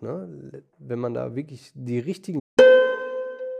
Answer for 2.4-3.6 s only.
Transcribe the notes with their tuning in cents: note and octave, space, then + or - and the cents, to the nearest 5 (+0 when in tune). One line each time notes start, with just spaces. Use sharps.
C5 -30